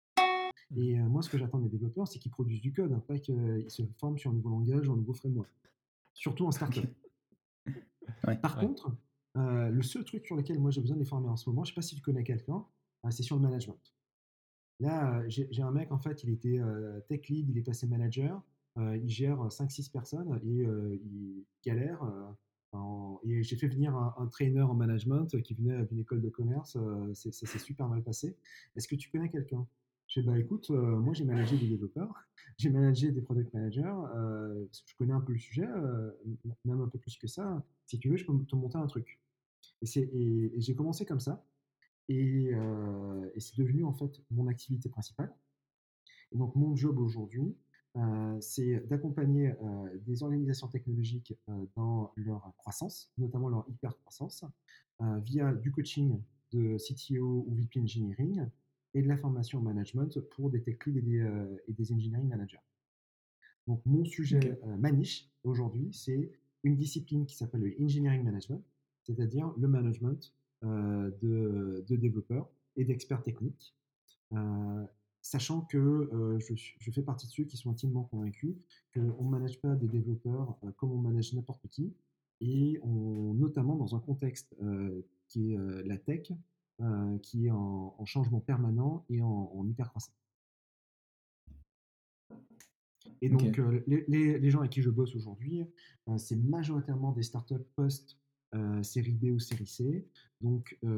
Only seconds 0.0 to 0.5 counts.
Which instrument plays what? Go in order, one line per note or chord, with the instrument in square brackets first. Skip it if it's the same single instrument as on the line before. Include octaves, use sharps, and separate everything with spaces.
[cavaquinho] F#4